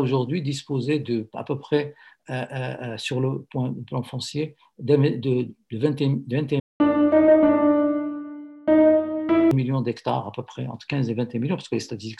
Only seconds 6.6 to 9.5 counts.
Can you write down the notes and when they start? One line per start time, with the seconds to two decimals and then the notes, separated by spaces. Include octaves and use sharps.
6.80 D4
7.12 D#4
7.28 D#4
7.43 D4
8.68 D#4
9.29 E4